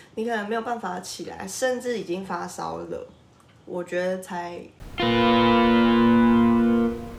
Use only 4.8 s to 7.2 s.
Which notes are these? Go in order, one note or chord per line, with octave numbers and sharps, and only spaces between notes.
A#3 F4 B4